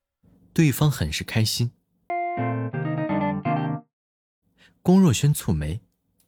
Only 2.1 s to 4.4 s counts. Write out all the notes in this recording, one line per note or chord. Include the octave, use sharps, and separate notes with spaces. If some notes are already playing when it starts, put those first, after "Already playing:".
Already playing: F4
A#2 A3 C4
C3 D#3 A#3 G4
D#4
D#4
F2 D3 G3 D4 D#4
D4
C3 D#3 A#3 D4 F4
G4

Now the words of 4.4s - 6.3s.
龚若轩蹙眉